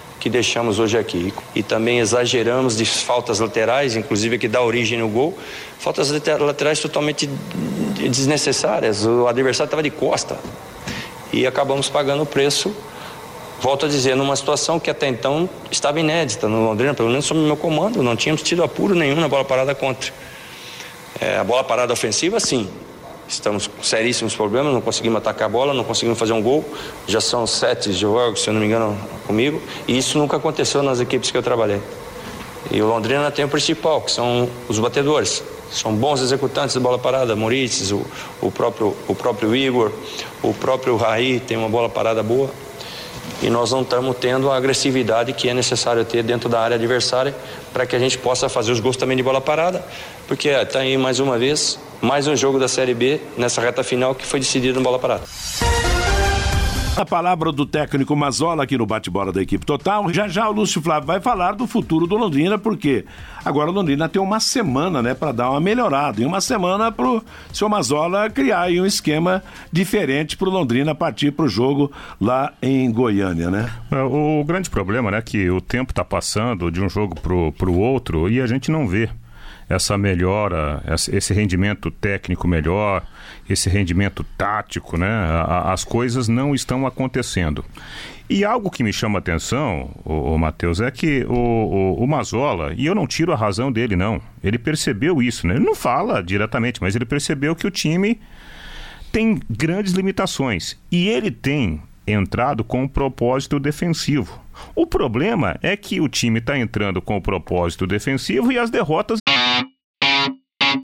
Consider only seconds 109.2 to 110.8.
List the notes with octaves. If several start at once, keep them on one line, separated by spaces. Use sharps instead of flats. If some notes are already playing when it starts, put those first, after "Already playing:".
C#3
B2
C#3
C#3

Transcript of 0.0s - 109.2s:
que deixamos hoje aqui. E também exageramos de faltas laterais, inclusive que dá origem no gol, faltas laterais totalmente desnecessárias. O adversário estava de costa e acabamos pagando o preço. Volto a dizer, numa situação que até então estava inédita no Londrina, pelo menos sob meu comando, não tínhamos tido apuro nenhum na bola parada contra. É, a bola parada ofensiva, sim. Estamos com seríssimos problemas, não conseguimos atacar a bola, não conseguimos fazer um gol. Já são sete jogos, se eu não me engano, comigo. E isso nunca aconteceu nas equipes que eu trabalhei. E o Londrina tem o principal, que são os batedores. São bons executantes de bola parada, Moritz, o, o, próprio, o próprio Igor, o próprio Raí tem uma bola parada boa e nós não estamos tendo a agressividade que é necessário ter dentro da área adversária para que a gente possa fazer os gols também de bola parada, porque está aí mais uma vez, mais um jogo da Série B nessa reta final que foi decidido em bola parada. A palavra do técnico Mazola aqui no bate-bola da equipe total. Já já o Lúcio Flávio vai falar do futuro do Londrina, porque agora o Londrina tem uma semana, né, para dar uma melhorada. E uma semana pro seu Mazola criar um esquema diferente pro Londrina partir pro jogo lá em Goiânia, né? É, o grande problema, né, que o tempo tá passando de um jogo pro, pro outro e a gente não vê essa melhora, esse rendimento técnico melhor, esse rendimento tático, né? As coisas não estão acontecendo. E algo que me chama a atenção, o, o Matheus, é que o, o, o, Mazola, e eu não tiro a razão dele, não, ele percebeu isso, né? Ele não fala diretamente, mas ele percebeu que o time tem grandes limitações. E ele tem entrado com um propósito defensivo. O problema é que o time está entrando com o propósito defensivo e as derrotas